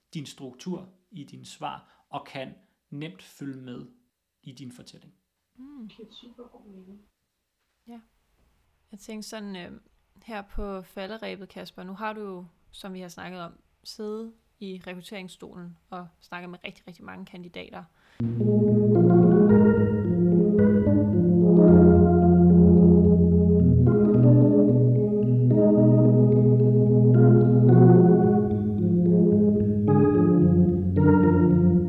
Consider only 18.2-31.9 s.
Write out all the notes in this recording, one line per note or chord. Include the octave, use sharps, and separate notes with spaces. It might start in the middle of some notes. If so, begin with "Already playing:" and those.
Already playing: A#2
G#3
A#2
F3 F4
F4
F#4
G#3
F#4
G#2 A#4
G#2
F3
G#3
G#2 B4
G#2 D4
F3
G#3
D#4
F2 F4
F2
F3
G#3
F2
F2
G#3
B2
G#3 F4
D#4
B2
D4
G#3
B2
G#3
B2
G#3 D#4
B2
G#3
B2
G#3
B2
G#3 F4
B2
F3 F#4
G#3
G#2
G#2
F3
G#3
G#2
G#2
D3 G#4
F3
F#2
F#2
D3 A#4
F3
F#2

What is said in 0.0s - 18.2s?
din struktur i dine svar, og kan nemt følge med i din fortælling. det giver super god mening. Jeg tænkte sådan, øh, her på falderæbet, Kasper, nu har du jo, som vi har snakket om, siddet i rekrutteringsstolen og snakket med rigtig, rigtig mange kandidater.